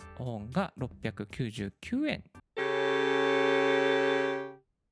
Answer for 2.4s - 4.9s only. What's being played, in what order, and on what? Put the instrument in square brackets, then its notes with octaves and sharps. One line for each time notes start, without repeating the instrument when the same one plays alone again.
[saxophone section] C#3 C#4 G4 A4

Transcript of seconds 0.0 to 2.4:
本が699円